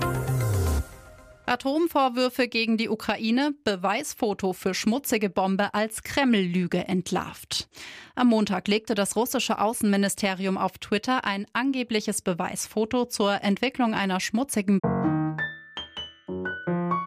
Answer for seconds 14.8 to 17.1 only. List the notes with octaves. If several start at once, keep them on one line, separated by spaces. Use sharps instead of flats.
F#1
D#3
A6
G7
F#7
F#2
F#6
F3
C#6